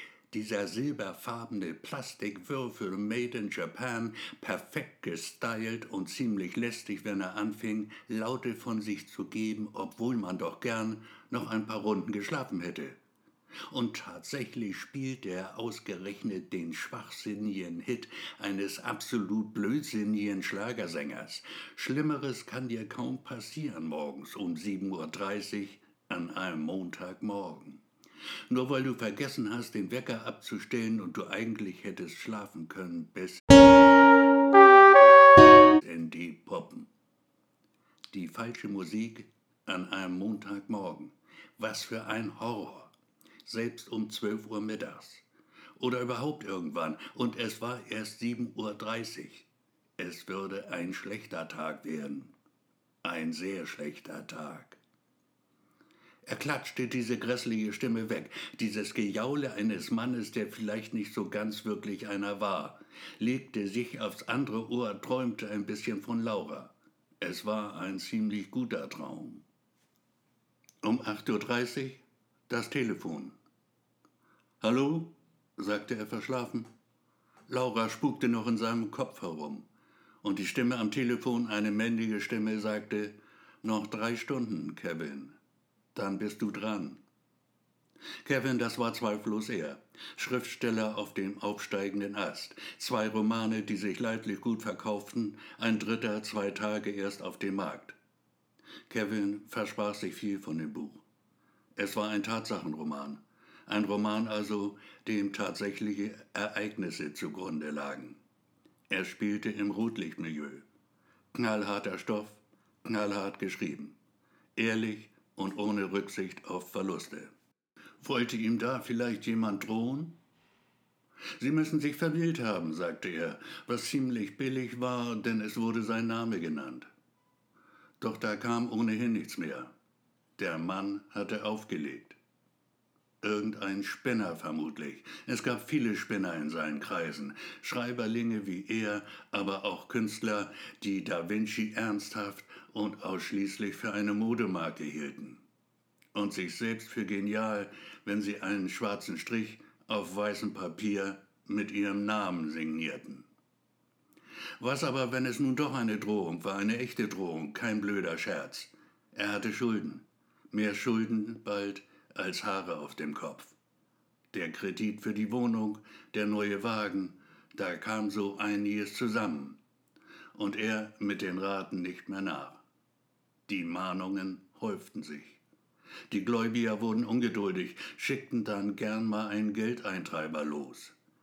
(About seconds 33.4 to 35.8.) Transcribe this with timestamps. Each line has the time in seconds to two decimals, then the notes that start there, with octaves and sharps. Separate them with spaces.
33.50 C#4 A#4
34.54 G4
34.95 C#5
35.37 D#4 F#4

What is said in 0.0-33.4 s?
Dieser silberfarbene Plastikwürfel made in Japan, perfekt gestylt und ziemlich lästig, wenn er anfing, Laute von sich zu geben, obwohl man doch gern noch ein paar Runden geschlafen hätte. Und tatsächlich spielte er ausgerechnet den schwachsinnigen Hit eines absolut blödsinnigen Schlagersängers. Schlimmeres kann dir kaum passieren morgens um 7.30 Uhr an einem Montagmorgen. Nur weil du vergessen hast, den Wecker abzustellen und du eigentlich hättest schlafen können bis